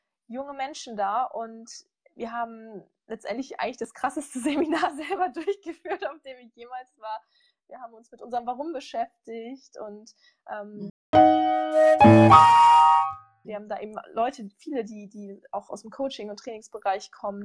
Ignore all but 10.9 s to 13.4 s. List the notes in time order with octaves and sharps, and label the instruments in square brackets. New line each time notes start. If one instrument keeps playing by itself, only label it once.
[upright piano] D#4 F#5
[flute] D#5
[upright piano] A2 G#5 [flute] D5
[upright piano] G5 C#6 D#6 [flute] A#5